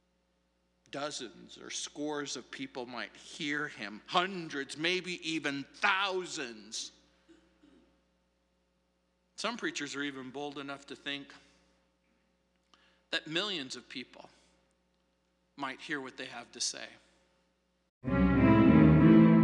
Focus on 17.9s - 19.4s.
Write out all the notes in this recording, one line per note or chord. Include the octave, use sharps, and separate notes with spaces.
C2 C3 F#3 C#4
A2 G#3 C4 E4
D#2 D#3 A3 C#4
C3 E3 A3 C4 E4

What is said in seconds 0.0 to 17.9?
dozens or scores of people might hear him, hundreds, maybe even thousands. Some preachers are even bold enough to think that millions of people might hear what they have to say.